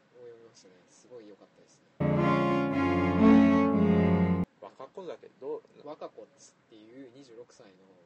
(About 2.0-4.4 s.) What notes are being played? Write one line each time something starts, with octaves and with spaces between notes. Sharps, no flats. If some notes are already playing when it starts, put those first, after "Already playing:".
Already playing: F2 D3 G#3
C#4 F4
F#2 D3 F3 C#4 F4
A3 C#4
F#2 F3 G#3